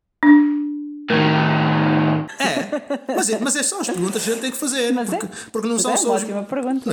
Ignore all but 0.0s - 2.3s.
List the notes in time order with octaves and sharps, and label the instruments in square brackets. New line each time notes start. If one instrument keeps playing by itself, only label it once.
[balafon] D4
[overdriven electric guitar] A2 D#3 [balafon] A#4